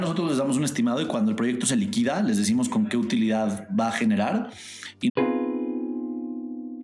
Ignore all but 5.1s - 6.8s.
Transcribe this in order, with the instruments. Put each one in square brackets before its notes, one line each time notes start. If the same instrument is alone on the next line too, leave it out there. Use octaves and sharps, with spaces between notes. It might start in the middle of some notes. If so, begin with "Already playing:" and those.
[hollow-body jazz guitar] B3 C4 D#4 F4 G#4 B4